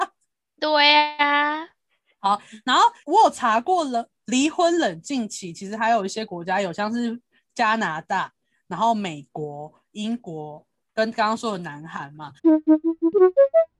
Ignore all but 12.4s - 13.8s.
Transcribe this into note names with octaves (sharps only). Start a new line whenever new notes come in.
E4
D#4
D#4
E4
E4
G#4
F#4
C#5
E5